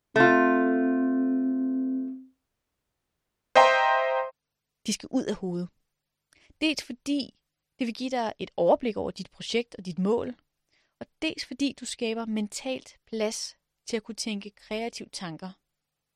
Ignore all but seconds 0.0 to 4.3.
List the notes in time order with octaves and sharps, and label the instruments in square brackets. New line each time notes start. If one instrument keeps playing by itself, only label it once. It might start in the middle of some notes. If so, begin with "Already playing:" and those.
[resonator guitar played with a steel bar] A3 F4 [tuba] C4
[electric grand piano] C5 D#5 E5 G5 A#5 C6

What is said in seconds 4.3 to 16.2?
De skal ud af hovedet. Dels fordi det vil give dig et overblik over dit projekt og dit mål, og dels fordi du skaber mentalt plads til at kunne tænke kreative tanker.